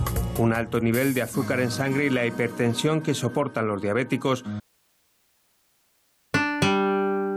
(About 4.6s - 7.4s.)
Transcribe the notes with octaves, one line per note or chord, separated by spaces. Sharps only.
D4
G3